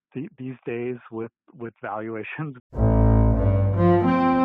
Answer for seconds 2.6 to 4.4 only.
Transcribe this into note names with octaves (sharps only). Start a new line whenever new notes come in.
A1
G2
F3
C4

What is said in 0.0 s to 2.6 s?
the, these days with with valuations